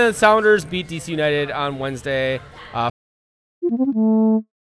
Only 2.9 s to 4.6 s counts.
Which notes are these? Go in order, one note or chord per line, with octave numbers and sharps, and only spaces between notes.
F4
A#3
C4
C#4
A3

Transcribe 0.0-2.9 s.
then the Sounders beat DC United on Wednesday, uh,